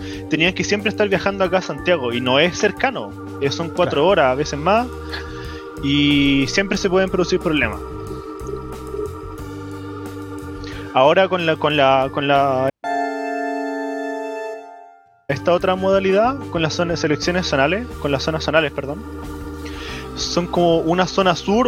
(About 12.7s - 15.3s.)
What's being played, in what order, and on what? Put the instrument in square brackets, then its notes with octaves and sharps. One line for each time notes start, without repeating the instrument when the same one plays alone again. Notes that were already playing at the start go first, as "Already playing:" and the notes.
[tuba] C#4 [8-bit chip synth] G#4 A4 E5 [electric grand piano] F5 G5 [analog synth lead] A5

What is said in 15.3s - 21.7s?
esta otra modalidad, con las zonas selecciones zonales, con las zonas zonales, perdón. Son como una zona sur,